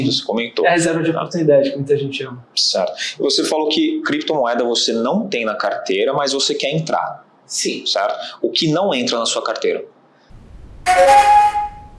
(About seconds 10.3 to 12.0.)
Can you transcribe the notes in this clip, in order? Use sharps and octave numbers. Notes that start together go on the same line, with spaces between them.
F#5
C#5
G#5
G#5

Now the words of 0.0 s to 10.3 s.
que você comentou. É a reserva de oportunidade que muita gente chama. Certo. Você falou que criptomoeda você não tem na carteira, mas você quer entrar. Sim. Certo? O que não entra na sua carteira?